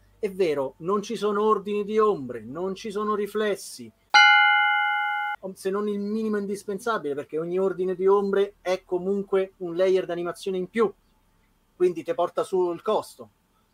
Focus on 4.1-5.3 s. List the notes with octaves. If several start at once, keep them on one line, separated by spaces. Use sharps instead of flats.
G#5 F6 F#6 C7 F#7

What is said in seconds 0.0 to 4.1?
È vero, non ci sono ordini di ombre, non ci sono riflessi,